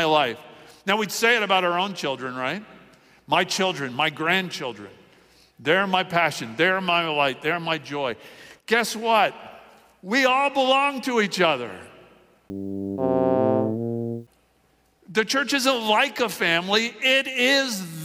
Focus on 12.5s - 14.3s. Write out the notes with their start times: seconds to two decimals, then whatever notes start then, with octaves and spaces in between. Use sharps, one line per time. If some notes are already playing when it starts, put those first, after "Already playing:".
Already playing: G2
12.99 F#2 C3
13.37 A2
13.77 A#2